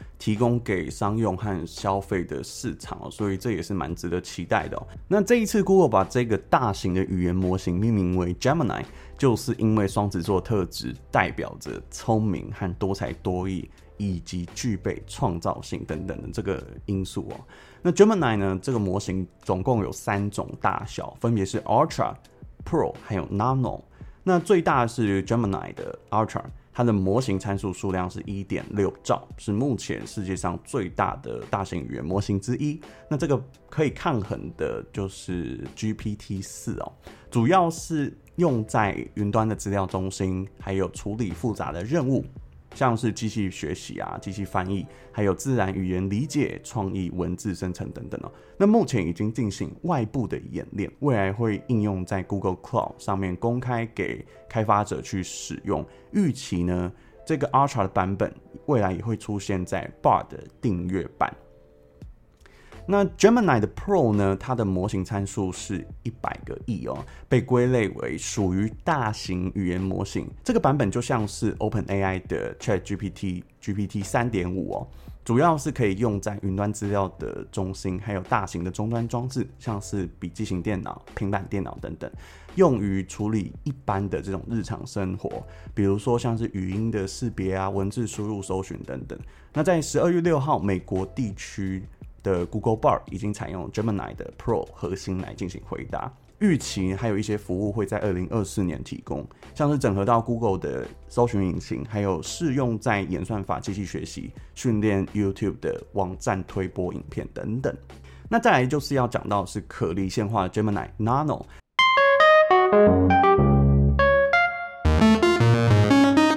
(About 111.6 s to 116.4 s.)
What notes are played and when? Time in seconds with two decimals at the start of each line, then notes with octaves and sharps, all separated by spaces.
111.79 C6
111.97 C#5
112.20 D#5
112.51 F#4
112.73 G#3
112.87 F#2
113.10 G5
113.23 G4
113.38 C#2
113.99 C#5
114.33 F5
114.85 D#2
115.01 A3
115.23 F4
115.40 A#2
115.70 G#2
115.90 C#4
116.17 D#4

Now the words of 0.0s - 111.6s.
提供给商用和消费的市场哦，所以这也是蛮值得期待的哦。那这一次，Google 把这个大型的语言模型命名为 Gemini，就是因为双子座特质代表着聪明和多才多艺，以及具备创造性等等的这个因素哦。那 Gemini 呢，这个模型总共有三种大小，分别是 Ultra、Pro 还有 Nano。那最大是 Gemini 的 Ultra。它的模型参数数量是一点六兆，是目前世界上最大的大型语言模型之一。那这个 可以抗衡的就是 GPT 四哦，主要是用在云端的资料中心，还有处理复杂的任务。像是机器学习啊、机器翻译，还有自然语言理解、创意文字生成等等哦。那目前已经进行外部的演练，未来会应用在 Google Cloud 上面公开给开发者去使用。预期呢，这个 Ultra 的版本 未来也会出现在 Bard 的订阅版。那 Gemini 的 Pro 呢？它的模型参数是一百个亿哦，被归类为属于大型语言模型。这个版本就像是 OpenAI 的 ChatGPT GPT 三点五哦，主要是可以用在云端资料的中心，还有大型的终端装置，像是笔记型电脑、平板电脑等等，用于处理一般的这种日常生活，比如说像是语音的识别啊、文字输入、搜寻等等。那在十二月六号，美国地区 的 Google Bar 已经采用 Gemini 的 Pro 核心来进行回答，预期还有一些服务会在二零二四年提供，像是整合到 Google 的搜寻引擎，还有适用在演算法机器学习、训练 YouTube 的网站推播影片等等。那再来就是要讲到是可离线化的 Gemini Nano，